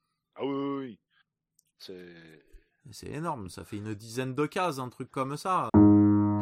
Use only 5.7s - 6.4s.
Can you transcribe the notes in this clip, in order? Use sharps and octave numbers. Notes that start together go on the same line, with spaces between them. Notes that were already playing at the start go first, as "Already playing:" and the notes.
G#2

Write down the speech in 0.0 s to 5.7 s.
Ah oui, oui, oui. C'est. C'est énorme, ça fait une dizaine de cases, un truc comme ça.